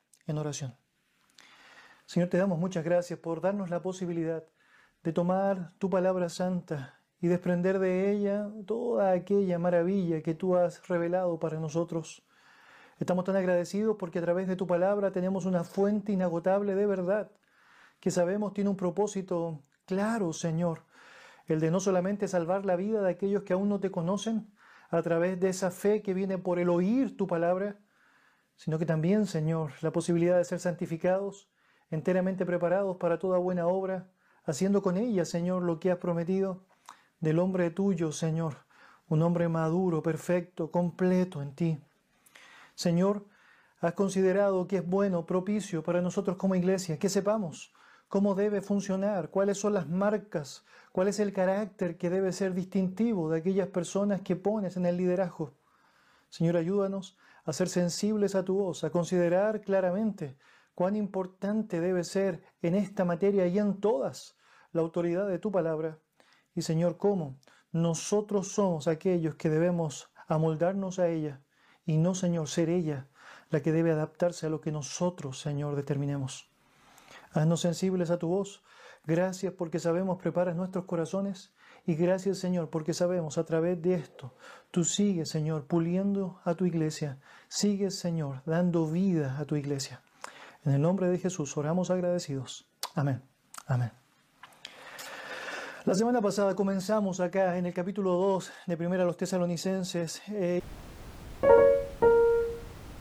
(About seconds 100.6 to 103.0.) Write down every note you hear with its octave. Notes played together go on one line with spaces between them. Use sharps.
C#5
A#4
C#5
A#4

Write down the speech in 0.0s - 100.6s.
en oración. Señor, te damos muchas gracias por darnos la posibilidad de tomar tu palabra santa y desprender de ella toda aquella maravilla que tú has revelado para nosotros. Estamos tan agradecidos porque a través de tu palabra tenemos una fuente inagotable de verdad que sabemos tiene un propósito claro, Señor, el de no solamente salvar la vida de aquellos que aún no te conocen a través de esa fe que viene por el oír tu palabra, sino que también, Señor, la posibilidad de ser santificados, enteramente preparados para toda buena obra, haciendo con ella, Señor, lo que has prometido del hombre tuyo, Señor, un hombre maduro, perfecto, completo en ti. Señor, has considerado que es bueno, propicio para nosotros como iglesia, que sepamos cómo debe funcionar, cuáles son las marcas, cuál es el carácter que debe ser distintivo de aquellas personas que pones en el liderazgo. Señor, ayúdanos a ser sensibles a tu voz, a considerar claramente cuán importante debe ser en esta materia y en todas la autoridad de tu palabra. Y Señor, cómo nosotros somos aquellos que debemos amoldarnos a ella y no, Señor, ser ella la que debe adaptarse a lo que nosotros, Señor, determinemos. Haznos sensibles a tu voz. Gracias porque sabemos preparas nuestros corazones. Y gracias, Señor, porque sabemos a través de esto, tú sigues, Señor, puliendo a tu iglesia. Sigues, Señor, dando vida a tu iglesia. En el nombre de Jesús oramos agradecidos. Amén. Amén. La semana pasada comenzamos acá en el capítulo 2 de Primera a los Tesalonicenses eh,